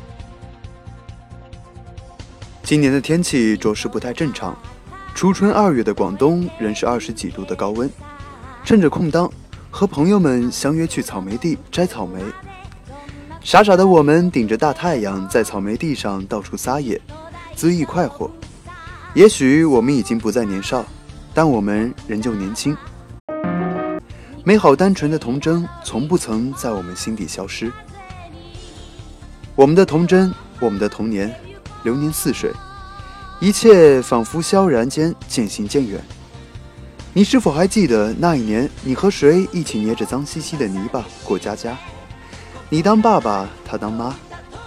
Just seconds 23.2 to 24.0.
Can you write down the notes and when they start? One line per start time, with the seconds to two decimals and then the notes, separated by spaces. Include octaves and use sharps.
23.29 D#4
23.44 F3
23.59 F#4
23.76 D#4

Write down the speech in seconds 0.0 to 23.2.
今年的天气着实不太正常，初春二月的广东仍是二十几度的高温。趁着空档，和朋友们相约去草莓地摘草莓。傻傻的我们顶着大太阳，在草莓地上到处撒野，恣意快活。也许我们已经不再年少，但我们仍旧年轻。